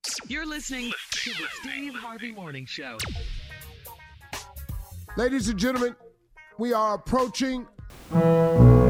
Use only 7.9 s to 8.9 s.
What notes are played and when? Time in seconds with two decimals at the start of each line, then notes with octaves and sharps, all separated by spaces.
8.12 E3
8.56 B1